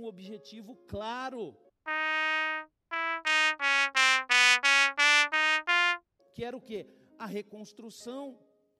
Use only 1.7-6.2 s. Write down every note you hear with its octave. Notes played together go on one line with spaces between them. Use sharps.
D#4
E4
D#4
C#4
C4
B3
C#4
D4
D#4
F4